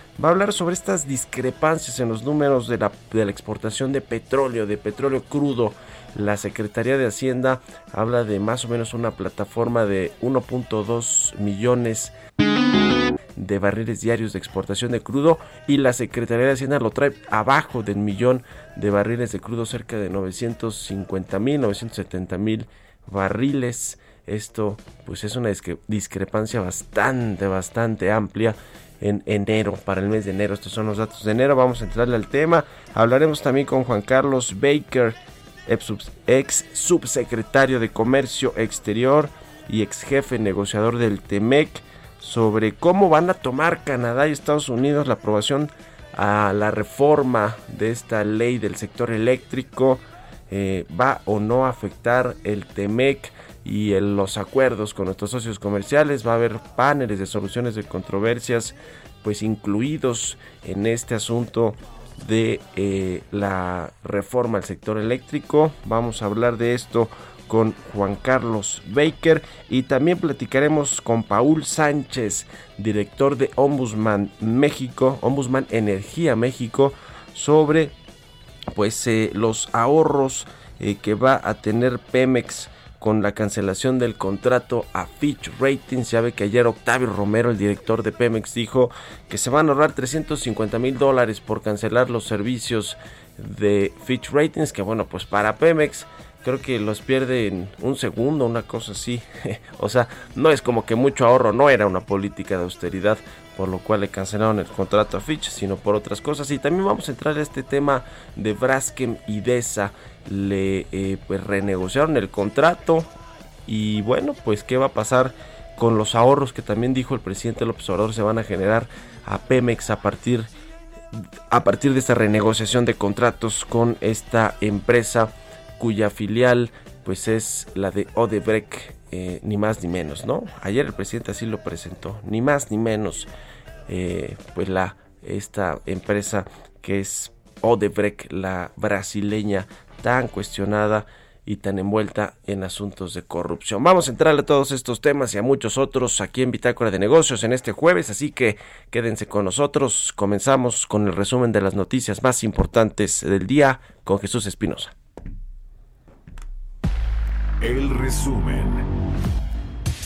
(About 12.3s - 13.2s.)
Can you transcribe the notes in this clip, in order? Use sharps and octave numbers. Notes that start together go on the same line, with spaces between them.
D3 G#3
B3 C4
D2 G#3
D2 B3